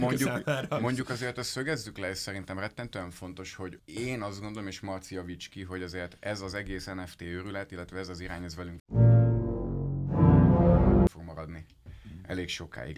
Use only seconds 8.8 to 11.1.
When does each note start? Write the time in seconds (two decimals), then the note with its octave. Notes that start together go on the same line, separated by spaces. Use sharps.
8.91 A1 A#2
9.28 F#1
10.10 B1 F#2 B2 D3 E3
10.53 G1 C2 F2 B2 F3 F#3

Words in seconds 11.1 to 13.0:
fog maradni. Elég sokáig.